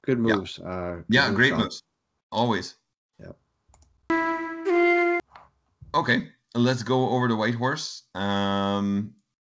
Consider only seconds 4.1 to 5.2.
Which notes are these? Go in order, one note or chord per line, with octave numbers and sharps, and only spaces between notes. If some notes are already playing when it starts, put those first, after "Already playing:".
Already playing: E4
G4
F4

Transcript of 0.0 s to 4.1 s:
Good moves. Yeah, uh, good yeah moves great moves. Always. Yep.